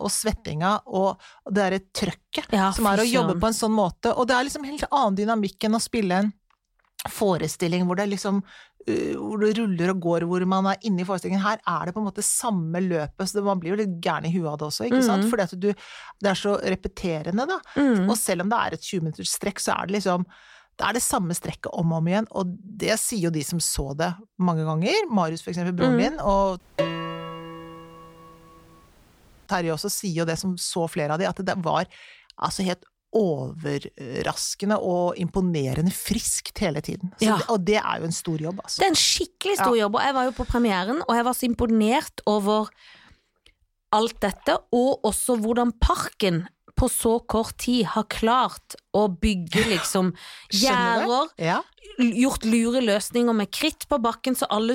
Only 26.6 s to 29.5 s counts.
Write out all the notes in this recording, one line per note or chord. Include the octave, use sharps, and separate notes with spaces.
E3 C#5